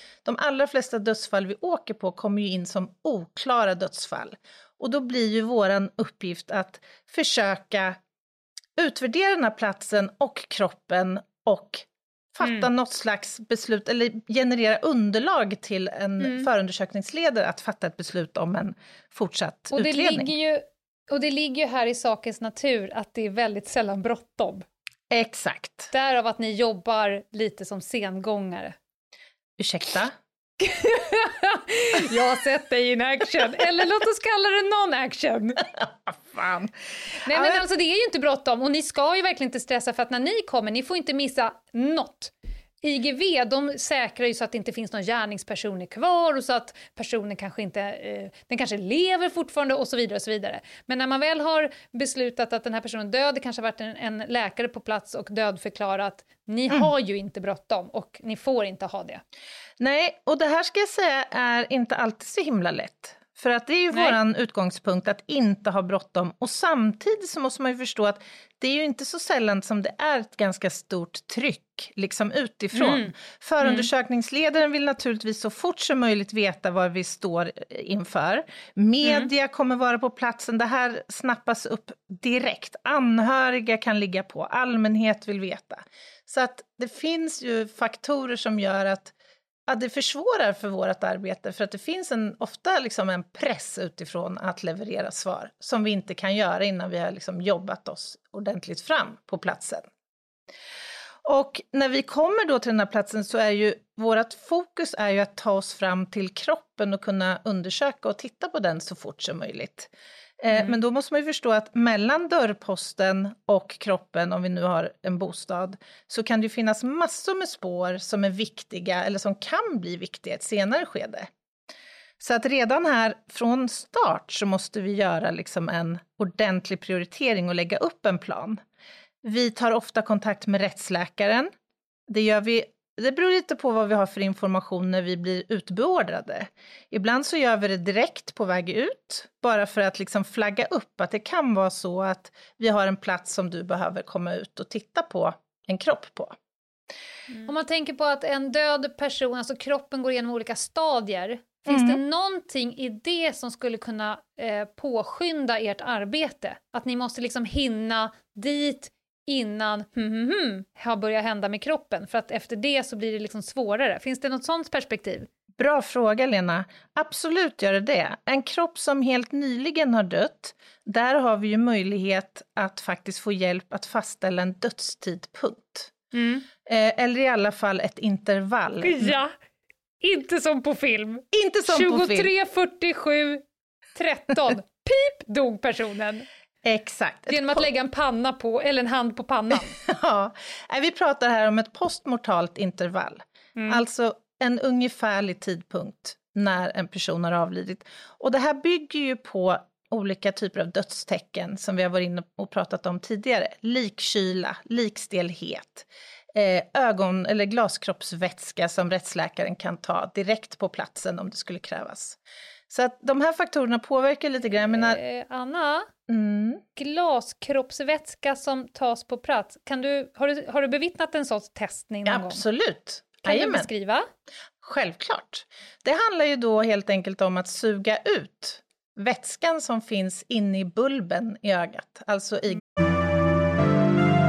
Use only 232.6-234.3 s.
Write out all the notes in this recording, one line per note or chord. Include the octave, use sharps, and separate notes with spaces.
F2 E3 D5
G2 D3 F3 E5
F5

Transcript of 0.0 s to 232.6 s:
de allra flesta dödsfall vi åker på kommer ju in som oklara dödsfall. Och då blir ju vår uppgift att försöka utvärdera den här platsen och kroppen och fatta mm. något slags beslut, eller generera underlag till en mm. förundersökningsledare att fatta ett beslut om en fortsatt och utredning. Det ligger ju och det ligger ju här i sakens natur att det är väldigt sällan bråttom. Exakt. Därav att ni jobbar lite som sengångare. Ursäkta? jag har sett dig in action, eller låt oss kalla det non-action. Fan. Nej men alltså det är ju inte bråttom och ni ska ju verkligen inte stressa för att när ni kommer, ni får inte missa något. IGV de säkrar ju så att det inte finns någon gärningsperson kvar och så att personen kanske inte, eh, den kanske lever fortfarande och så vidare. och så vidare. Men när man väl har beslutat att den här personen är död, det kanske har varit en, en läkare på plats och dödförklarat, ni mm. har ju inte bråttom och ni får inte ha det. Nej, och det här ska jag säga är inte alltid så himla lätt. För att det är ju Nej. våran utgångspunkt att inte ha bråttom. Och samtidigt så måste man ju förstå att det är ju inte så sällan som det är ett ganska stort tryck liksom utifrån. Mm. Förundersökningsledaren vill naturligtvis så fort som möjligt veta vad vi står inför. Media mm. kommer vara på platsen, det här snappas upp direkt. Anhöriga kan ligga på, allmänhet vill veta. Så att det finns ju faktorer som gör att Ja, det försvårar för vårt arbete för att det finns en, ofta liksom en press utifrån att leverera svar som vi inte kan göra innan vi har liksom jobbat oss ordentligt fram på platsen. Och när vi kommer då till den här platsen så är ju vårt fokus är ju att ta oss fram till kroppen och kunna undersöka och titta på den så fort som möjligt. Eh, mm. Men då måste man ju förstå att mellan dörrposten och kroppen, om vi nu har en bostad, så kan det finnas massor med spår som är viktiga eller som kan bli viktiga i ett senare skede. Så att redan här från start så måste vi göra liksom en ordentlig prioritering och lägga upp en plan. Vi tar ofta kontakt med rättsläkaren. Det gör vi det beror lite på vad vi har för information när vi blir utbeordrade. Ibland så gör vi det direkt på väg ut, bara för att liksom flagga upp att det kan vara så att vi har en plats som du behöver komma ut och titta på en kropp på. Mm. Om man tänker på att en död person, alltså kroppen går igenom olika stadier, Finns mm. det någonting i det som skulle kunna eh, påskynda ert arbete? Att ni måste liksom hinna dit innan hmm, hmm, hmm, har börjat hända med kroppen? För att efter det så blir det liksom svårare. Finns det något sånt perspektiv? Bra fråga Lena. Absolut gör det det. En kropp som helt nyligen har dött, där har vi ju möjlighet att faktiskt få hjälp att fastställa en dödstidpunkt. Mm. Eh, eller i alla fall ett intervall. Ja, inte som på film. Inte som 23, på film. 23, 47, 13. Pip dog personen. Exakt. Genom att lägga en panna på, eller en hand på pannan. ja, vi pratar här om ett postmortalt intervall. Mm. Alltså en ungefärlig tidpunkt när en person har avlidit. Och det här bygger ju på olika typer av dödstecken som vi har varit inne och pratat om tidigare. Likkyla, likstelhet, eh, ögon eller glaskroppsvätska som rättsläkaren kan ta direkt på platsen om det skulle krävas. Så att de här faktorerna påverkar lite grann. Eh, Anna, mm. glaskroppsvätska som tas på plats, kan du, har, du, har du bevittnat en sorts testning någon Absolut. gång? Kan Jajamän. du beskriva? Självklart. Det handlar ju då helt enkelt om att suga ut vätskan som finns inne i bulben i ögat, alltså i mm.